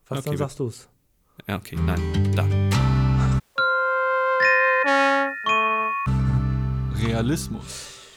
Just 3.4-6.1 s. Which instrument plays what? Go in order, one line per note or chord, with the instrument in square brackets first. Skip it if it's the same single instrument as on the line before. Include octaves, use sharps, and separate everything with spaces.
[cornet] C5 [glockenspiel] F6
[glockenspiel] A6 A#6 D#7
[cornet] C#4
[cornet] A3 [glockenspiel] C#6 D#7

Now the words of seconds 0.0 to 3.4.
Was okay, dann sagst du's? Ja, okay, nein. Da.